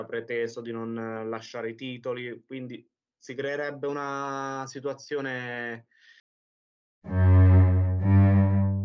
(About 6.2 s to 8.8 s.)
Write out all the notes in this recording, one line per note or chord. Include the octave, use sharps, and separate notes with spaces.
F#2
G2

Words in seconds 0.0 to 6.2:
preteso di non lasciare i titoli, quindi si creerebbe una situazione